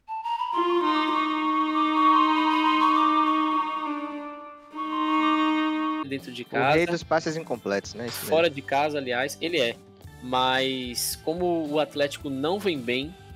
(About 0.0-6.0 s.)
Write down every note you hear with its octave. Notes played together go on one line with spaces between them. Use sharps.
A5
A#5
B5
F4 C6
C#6
C6
D#4
D6
D#4 C#6
D6
C#6
C6
B5
B5
C6
C#6
D6
C#6
D#4
D4
D#4 C#6
C6
C#6
D6
C#6